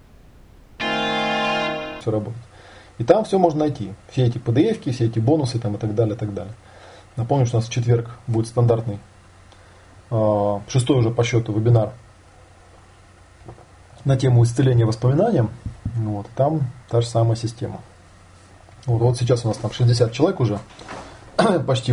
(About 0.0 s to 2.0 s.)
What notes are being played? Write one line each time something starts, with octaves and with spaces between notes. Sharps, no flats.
D#3 A3 C4 F4 G#5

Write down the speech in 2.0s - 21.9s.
все работать. И там все можно найти, все эти PDF, все эти бонусы там, и так далее, и так далее. Напомню, что у нас в четверг будет стандартный, э, шестой уже по счету вебинар на тему исцеления воспоминаниям. Вот, там та же самая система. Вот, вот сейчас у нас там 60 человек уже почти